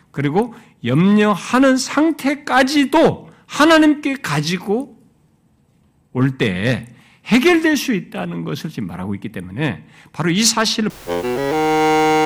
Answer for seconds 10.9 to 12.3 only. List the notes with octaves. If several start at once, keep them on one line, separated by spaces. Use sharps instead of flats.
F2
B2
C#3
D#3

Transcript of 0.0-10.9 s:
그리고 염려하는 상태까지도 하나님께 가지고 올때 해결될 수 있다는 것을 지금 말하고 있기 때문에 바로 이 사실을